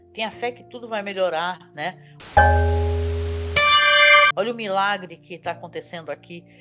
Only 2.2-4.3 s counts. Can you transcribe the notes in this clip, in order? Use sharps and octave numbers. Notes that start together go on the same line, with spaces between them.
E2 C#5 D#5 G#5
D5 D6 G6 C7